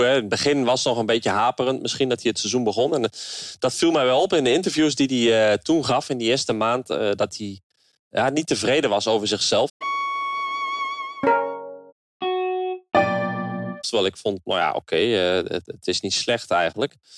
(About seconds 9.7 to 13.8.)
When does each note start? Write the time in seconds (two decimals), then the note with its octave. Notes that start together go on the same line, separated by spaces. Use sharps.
9.81 C#6
11.23 C#4 A#4
12.22 F#4
12.95 B1 A#2 D5 G5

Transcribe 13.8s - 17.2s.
Terwijl ik vond, nou ja, oké, het, is niet slecht eigenlijk.